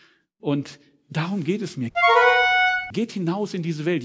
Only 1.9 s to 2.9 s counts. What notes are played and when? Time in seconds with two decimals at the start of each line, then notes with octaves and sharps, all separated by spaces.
1.96 F5
2.03 C#6
2.09 A#4
2.15 B4
2.21 F#5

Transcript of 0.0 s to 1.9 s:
Und darum geht es mir.